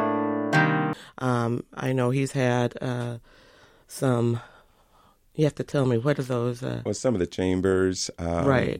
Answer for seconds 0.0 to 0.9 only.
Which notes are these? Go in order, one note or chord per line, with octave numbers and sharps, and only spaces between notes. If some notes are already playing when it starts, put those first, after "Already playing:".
Already playing: A2 A3 A#3 D4
C3 D#3 G3 A#3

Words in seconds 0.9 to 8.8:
Um, I know he's had uh, some. You have to tell me what are those? Uh, well, some of the chambers, um, right?